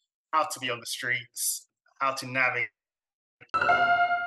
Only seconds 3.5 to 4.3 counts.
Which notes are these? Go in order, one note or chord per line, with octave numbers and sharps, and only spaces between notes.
E6
F6
F5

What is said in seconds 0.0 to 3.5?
how to be on the streets, how to navigate